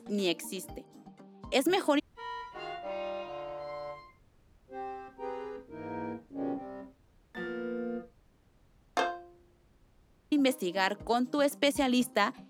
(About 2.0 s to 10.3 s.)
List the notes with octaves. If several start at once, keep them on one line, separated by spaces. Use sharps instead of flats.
A#4 B5
D#3 G#3 F4 F#4 F5
G3 D#4 F4
D3
C6
C4 G4 C5
C4 G4 G#4 B4 G5 A#5
G#2 E3 A#3 D#4 E4 A#4
B2 D#3 F3 G3 G#3 C#4
C3 G3 C4
F3 A#3 B3 A6
F4 C5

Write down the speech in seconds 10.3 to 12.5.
investigar con tu especialista